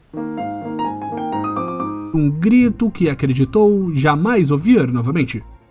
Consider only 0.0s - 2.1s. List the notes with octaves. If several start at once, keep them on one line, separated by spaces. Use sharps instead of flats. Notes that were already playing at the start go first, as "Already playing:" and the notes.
D#3 A#3
G#2 F5
D#3 A#3
A#5
G#2 G#5
G#5
D#3 A#3
G5
G#2 A#5
D#6
F3 C4 D6
D6
G#2 D6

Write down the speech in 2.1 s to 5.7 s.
um grito que acreditou jamais ouvir novamente.